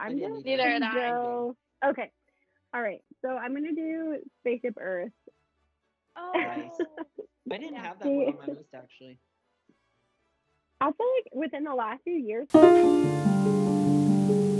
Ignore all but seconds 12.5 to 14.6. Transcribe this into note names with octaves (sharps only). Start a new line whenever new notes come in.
D#4
F4 G#4
D4
D3
G3
G#4
D4
D3
G3
G#4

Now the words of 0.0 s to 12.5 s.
I'm didn't just either. Neither did gonna I. go. Okay, all right. So I'm gonna do Spaceship Earth. Oh, Nice. I didn't have that one on my list actually. I feel like within the last few years,